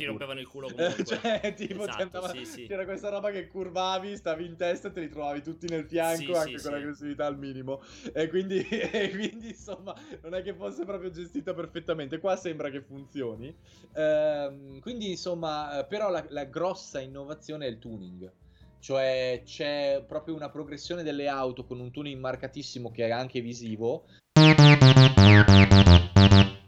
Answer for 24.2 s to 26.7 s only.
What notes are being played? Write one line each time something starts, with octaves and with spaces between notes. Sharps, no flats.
D#3
D3
C3
C3
G2
G#2
G2
G2
F2
G2
G2